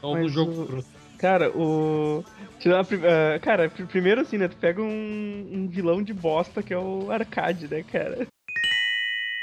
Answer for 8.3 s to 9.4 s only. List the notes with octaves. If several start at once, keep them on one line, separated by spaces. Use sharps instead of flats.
D#7
A#6
F#7
B6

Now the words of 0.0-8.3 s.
Mas no jogo. o- pro- Cara, o. Ah, cara, pr- primeiro assim, né? Tu pega um, um vilão de bosta que é o Arcade, né, cara?